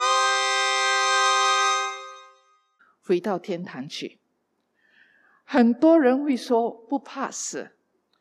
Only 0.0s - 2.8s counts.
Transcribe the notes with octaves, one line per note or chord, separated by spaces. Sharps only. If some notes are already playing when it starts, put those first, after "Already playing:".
G4 C5 D#6